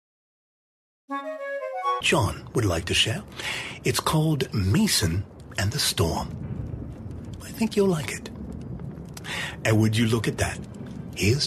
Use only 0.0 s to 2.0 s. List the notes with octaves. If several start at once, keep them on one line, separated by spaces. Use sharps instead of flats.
C#4
D#5
C#5
C5 D#5
F#5
F#4 B4 G#5 C#6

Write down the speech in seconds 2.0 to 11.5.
John would like to share. It's called Mason and the Storm. I think you'll like it. And would you look at that? Here's